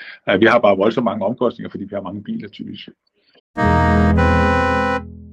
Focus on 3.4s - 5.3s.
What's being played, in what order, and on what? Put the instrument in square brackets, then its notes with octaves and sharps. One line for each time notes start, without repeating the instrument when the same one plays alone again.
[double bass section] E2 B2 G#3 [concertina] A#3 D#4
[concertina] C4 B4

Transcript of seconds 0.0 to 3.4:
Øh, vi har bare voldsomt mange omkostninger, fordi vi har mange biler typisk.